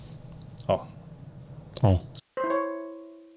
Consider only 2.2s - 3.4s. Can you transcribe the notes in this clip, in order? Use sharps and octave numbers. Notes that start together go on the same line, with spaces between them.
C5
E4
C#5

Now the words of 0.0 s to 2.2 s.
O. o.